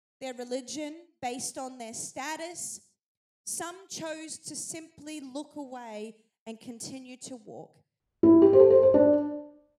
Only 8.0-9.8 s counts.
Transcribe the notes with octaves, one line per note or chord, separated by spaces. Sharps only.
E4
G4
C5
A4
C5
C5
D4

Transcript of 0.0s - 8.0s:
their religion, based on their status. Some chose to simply look away and continue to walk.